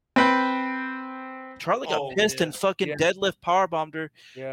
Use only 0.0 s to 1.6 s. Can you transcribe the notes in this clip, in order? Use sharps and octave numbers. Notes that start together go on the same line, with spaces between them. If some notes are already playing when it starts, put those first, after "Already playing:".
C4 B4 G5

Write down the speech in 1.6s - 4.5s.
Charlotte got Oh, pissed yeah. and fucking Yeah. deadlift powerbombed her, Yeah.